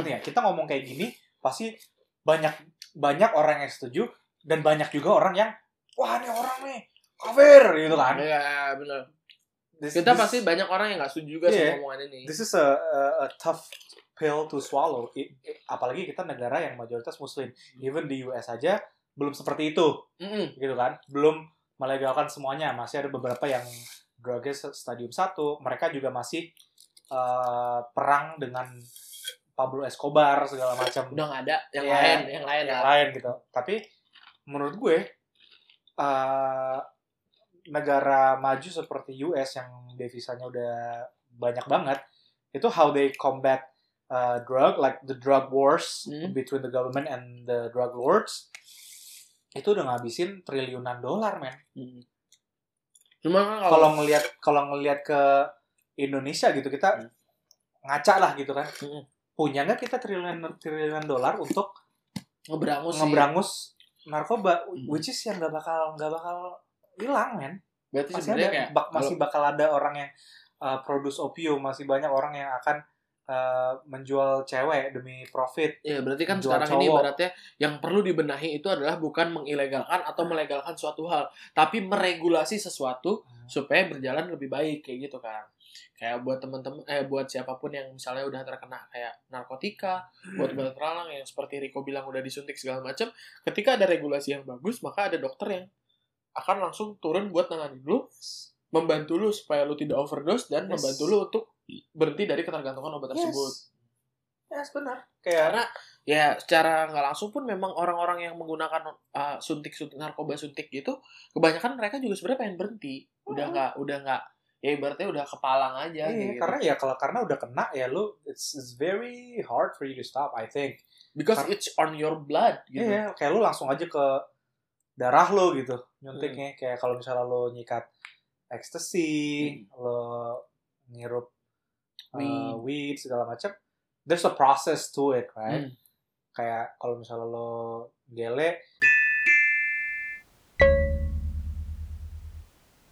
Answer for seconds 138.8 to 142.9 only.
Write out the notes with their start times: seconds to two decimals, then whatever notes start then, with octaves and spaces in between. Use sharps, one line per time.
138.82 A6 B6 D#7 E7
139.26 A6 C7 D7 E7
140.60 E1 D2 C#5 B6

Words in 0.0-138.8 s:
ngerti nggak? kita ngomong kayak gini pasti banyak banyak orang yang setuju dan banyak juga orang yang wah ini orang nih kafir gitu kan. Ya, benar. This- Kita this- pasti banyak orang yang nggak setuju juga Iya. sama omongan ini. this is a, a, a tough pill to swallow. I- i- apalagi kita negara yang mayoritas muslim. Even di US aja belum seperti itu. Mm-mm. gitu kan? Belum melegalkan semuanya. Masih ada beberapa yang drugnya stadium 1 mereka juga masih eh, perang dengan Pablo Escobar segala macam. Udah nggak ada. Yang Iya, lain, yang lain yang lah. lain gitu. Tapi menurut gue eh, negara maju seperti US yang devisanya udah banyak banget itu how they combat uh, drug like the drug wars Hmm. between the government and the drug lords itu udah ngabisin triliunan dolar men Mm. Cuma kan kalau ngelihat kalau ngelihat ke Indonesia gitu kita Hmm. ngaca lah gitu kan Hmm. punya nggak kita triliunan triliunan dolar untuk ngeberangus ngeberangus narkoba Hmm. which is yang nggak bakal nggak bakal hilang men Berarti masih sebenarnya ada kayak bak- kalau- masih bakal ada orang yang uh, produce opium masih banyak orang yang akan eh, menjual cewek demi profit. Ya, berarti kan sekarang ini cowok. ibaratnya yang perlu dibenahi itu adalah bukan mengilegalkan atau melegalkan suatu hal, tapi meregulasi sesuatu supaya berjalan lebih baik kayak gitu kan. Kayak buat teman-teman eh buat siapa pun yang misalnya udah terkena kayak narkotika, buat obat terlarang yang seperti Riko bilang udah disuntik segala macam, ketika ada regulasi yang bagus, maka ada dokter yang akan langsung turun buat nanganin lu, membantu lu supaya lu tidak overdose dan Yes. membantu lu untuk berhenti dari ketergantungan obat tersebut. Yes, benar. Kayak Karena ya secara nggak langsung pun memang orang-orang yang menggunakan uh, suntik-suntik narkoba suntik gitu, kebanyakan mereka juga sebenarnya pengen berhenti. Udah Hmm. nggak, udah nggak, ya ibaratnya udah kepalang aja. Iya, gitu. karena ya kalau karena udah kena ya lu it's, it's very hard for you to stop I think. because kar- it's on your blood gitu. Iya, kayak lu langsung aja ke darah lu gitu Hmm. nyuntiknya. Kayak kalau misalnya lu nyikat ecstasy, lu ngirup uh, Weed. weed segala macam, there's a process to it, right? Hmm. Kayak kalau misalnya lo gele,